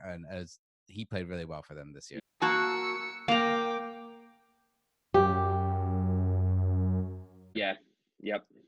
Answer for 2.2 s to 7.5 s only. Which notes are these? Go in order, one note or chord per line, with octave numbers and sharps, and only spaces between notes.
A#3 F#4 A5 E6 C#7
A#3 F5 G5 A#5 D6
F#2 G4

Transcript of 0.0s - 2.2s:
And as he played really well for them this year.